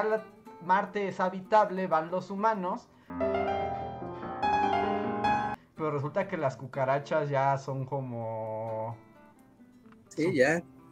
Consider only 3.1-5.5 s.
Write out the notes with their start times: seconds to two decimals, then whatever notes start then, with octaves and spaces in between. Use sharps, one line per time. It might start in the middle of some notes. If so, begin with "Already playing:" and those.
Already playing: F2
3.20 G3 E5
3.34 F5
3.40 G#2
3.48 G5
3.61 E1
3.81 E1
4.02 F3
4.22 A#1
4.43 G2 G#5
4.53 G#5
4.63 G2 G5
4.73 F5
4.83 G#3
5.03 A#2
5.24 C#2 G#5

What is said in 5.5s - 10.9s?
pero resulta que las cucarachas ya son como Sí, ya.